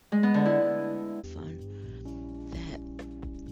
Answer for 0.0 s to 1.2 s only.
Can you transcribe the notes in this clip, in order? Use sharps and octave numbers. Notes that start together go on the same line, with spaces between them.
G#3
B3
D3
E4